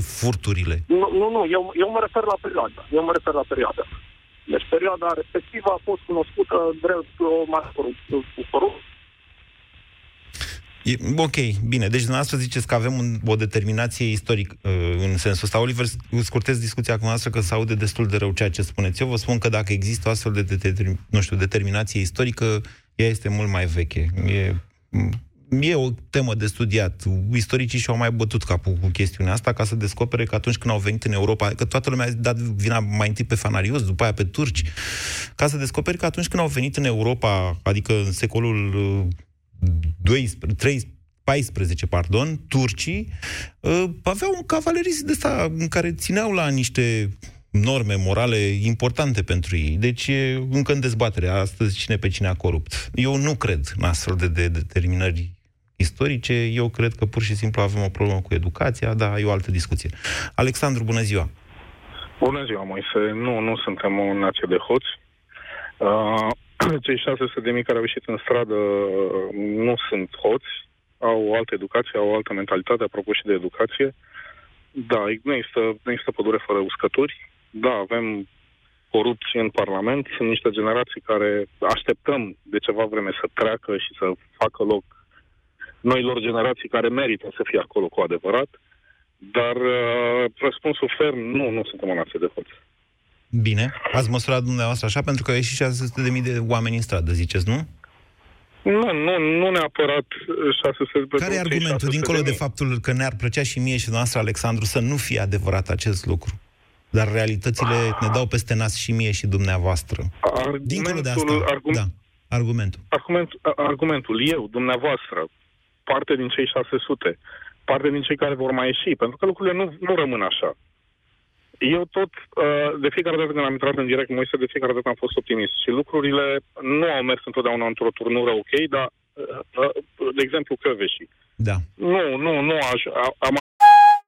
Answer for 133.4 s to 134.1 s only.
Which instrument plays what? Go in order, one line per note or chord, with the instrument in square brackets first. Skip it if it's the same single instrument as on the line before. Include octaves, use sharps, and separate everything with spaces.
[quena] G#5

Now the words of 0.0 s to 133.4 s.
furturile. Nu, nu, nu. Eu, eu mă refer la perioadă. Eu mă refer la perioadă. Deci perioada respectivă a fost cunoscută drept o mare corupție E, ok, bine. Deci dumneavoastră ziceți că avem un, o determinație istorică uh, în sensul ăsta. Oliver, scurtez discuția cu noastră că se aude destul de rău ceea ce spuneți. Eu vă spun că dacă există o astfel de, de, de nu știu, determinație istorică, ea este mult mai veche. E, e o temă de studiat. Istoricii și-au mai bătut capul cu chestiunea asta ca să descopere că atunci când au venit în Europa, că toată lumea a dat vina mai întâi pe fanarios, după aia pe turci, ca să descopere că atunci când au venit în Europa, adică în secolul uh, 12, 13, 14, pardon, turcii uh, aveau un cavalerism de ăsta în care țineau la niște norme morale importante pentru ei. Deci e încă în dezbatere astăzi cine pe cine a corupt. Eu nu cred în astfel de, de determinări istorice, eu cred că pur și simplu avem o problemă cu educația, dar e o altă discuție. Alexandru, bună ziua! Bună ziua, Moise. Nu, nu suntem o nație de hoți. Uh, cei 600 de mii care au ieșit în stradă uh, nu sunt hoți, au o altă educație, au o altă mentalitate, apropo și de educație. Da, nu există, nu există pădure fără uscături. Da, avem corupție în Parlament, sunt niște generații care așteptăm de ceva vreme să treacă și să facă loc noilor generații care merită să fie acolo cu adevărat. Dar uh, răspunsul ferm, nu, nu suntem o nație de hoți. Bine. Ați măsurat dumneavoastră așa? Pentru că au ieșit 600.000 de oameni în stradă, ziceți, nu? Nu, nu, nu neapărat 600 de Care e argumentul, dincolo de, de faptul că ne-ar plăcea și mie și noastră, Alexandru, să nu fie adevărat acest lucru? Dar realitățile ne dau peste nas și mie și dumneavoastră. Argumentul, dincolo de asta, argu- da, argumentul. Argument, argumentul, eu, dumneavoastră, parte din cei 600, parte din cei care vor mai ieși, pentru că lucrurile nu, nu rămân așa. Eu tot, uh, de fiecare dată când am intrat în direct, Moise, de fiecare dată am fost optimist și lucrurile nu au mers întotdeauna într-o turnură ok, dar, uh, uh, de exemplu, Căveșii. Da. Nu, nu, nu, aș, am